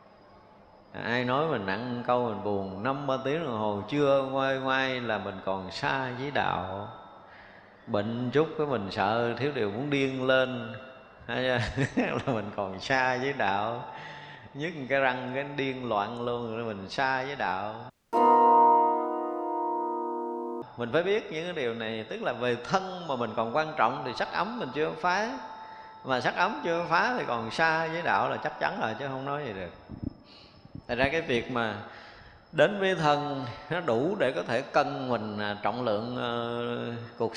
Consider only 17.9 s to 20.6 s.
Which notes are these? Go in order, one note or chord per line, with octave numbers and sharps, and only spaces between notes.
B3 D#4 F4 A#4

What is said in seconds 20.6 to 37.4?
Mình phải biết những cái điều này tức là về thân mà mình còn quan trọng thì sắc ấm mình chưa phá. Mà sắc ấm chưa phá thì còn xa với đạo là chắc chắn rồi chứ không nói gì được. Thành ra cái việc mà đến với thân nó đủ để có thể cân mình à, trọng lượng uh, cuộc